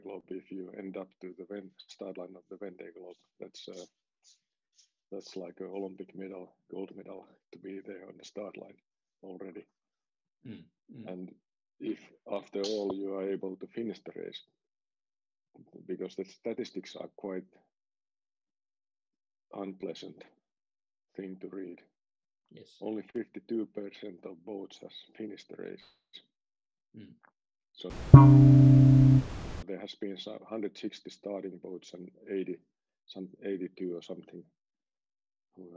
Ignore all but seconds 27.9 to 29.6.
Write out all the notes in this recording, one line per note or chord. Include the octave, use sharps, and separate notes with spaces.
C3 D4